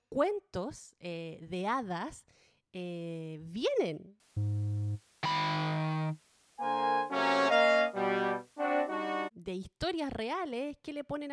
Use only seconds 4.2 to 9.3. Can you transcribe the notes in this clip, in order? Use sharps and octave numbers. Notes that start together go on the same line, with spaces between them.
G#2
D#3 B5
D3 A#3 A#4 C5 G#5
C3 F#3 A3 A#3 C#4
A#3 C#4 D#5 F5
B2 G3
C4 D4 F#4
G3 D4 D#4 F#4